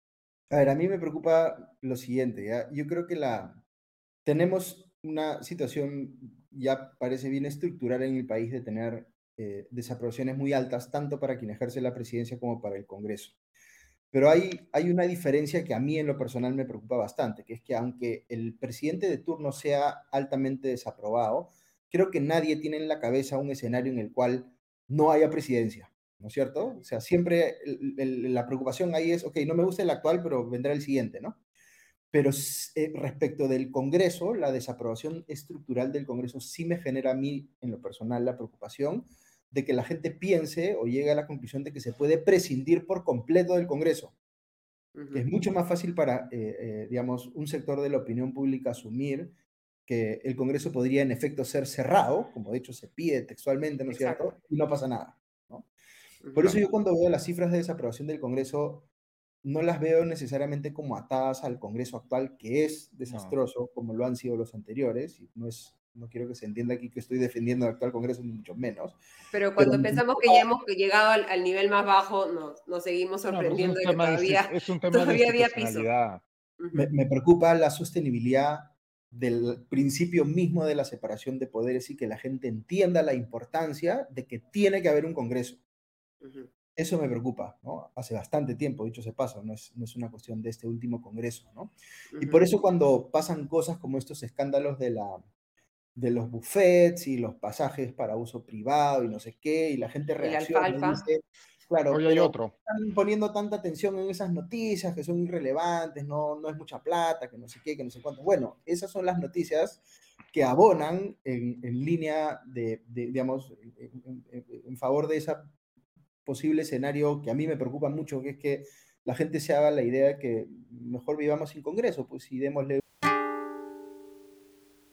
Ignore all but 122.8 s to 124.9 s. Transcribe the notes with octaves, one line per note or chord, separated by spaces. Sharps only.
D4 G4 G#4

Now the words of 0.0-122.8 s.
A ver, a mí me preocupa lo siguiente. Yo creo que la tenemos una situación ya parece bien estructural en el país de tener eh, desaprobaciones muy altas, tanto para quien ejerce la presidencia como para el Congreso. Pero hay, hay una diferencia que a mí en lo personal me preocupa bastante, que es que aunque el presidente de turno sea altamente desaprobado, creo que nadie tiene en la cabeza un escenario en el cual no haya presidencia, ¿no es cierto? O sea, siempre la preocupación ahí es, ok, no me gusta el actual, pero vendrá el siguiente, ¿no? Pero eh, respecto del Congreso, la desaprobación estructural del Congreso sí me genera a mí, en lo personal, la preocupación de que la gente piense o llegue a la conclusión de que se puede prescindir por completo del Congreso. Es mucho más fácil para, eh, eh, digamos, un sector de la opinión pública asumir que el Congreso podría en efecto ser cerrado, como de hecho se pide textualmente, ¿no es cierto? Y no pasa nada. ¿no? Por eso yo cuando veo las cifras de desaprobación del Congreso, no las veo necesariamente como atadas al Congreso actual, que es desastroso, como lo han sido los anteriores, y no es no quiero que se entienda aquí que estoy defendiendo el actual Congreso, ni mucho menos. Pero cuando pensamos que ya hemos llegado al, nivel más bajo, nos, nos seguimos sorprendiendo de que todavía, es un tema todavía había piso. Me, me, preocupa la sostenibilidad del principio mismo de la separación de poderes y que la gente entienda la importancia de que tiene que haber un Congreso. Eso me preocupa, ¿no? Hace bastante tiempo, dicho se pasa, no es, no es una cuestión de este último Congreso, ¿no? Y por eso cuando pasan cosas como estos escándalos de, la, de los buffets y los pasajes para uso privado y no sé qué, y la gente reacciona y dice, Claro, Hoy hay otro. Están poniendo tanta atención en esas noticias que son irrelevantes, no, no es mucha plata, que no sé qué, que no sé cuánto. Bueno, esas son las noticias que abonan en, en línea de, digamos, en, en, favor de ese posible escenario que a mí me preocupa mucho, que es que la gente se haga la idea de que mejor vivamos sin Congreso, pues y démosle